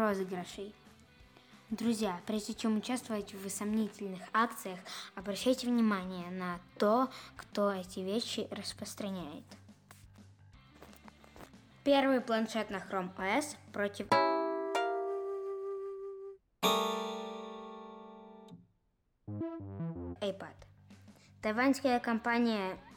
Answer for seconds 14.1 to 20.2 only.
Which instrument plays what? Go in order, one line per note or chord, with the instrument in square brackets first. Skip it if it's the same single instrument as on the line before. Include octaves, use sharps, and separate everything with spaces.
[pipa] C#4 [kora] E4 [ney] G4
[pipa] A#4 F5
[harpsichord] G3 A3 A#4 G#5 D6 D#6
[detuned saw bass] G#2
E4
G2
E3
F2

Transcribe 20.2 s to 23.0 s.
iPad. Тайваньская компания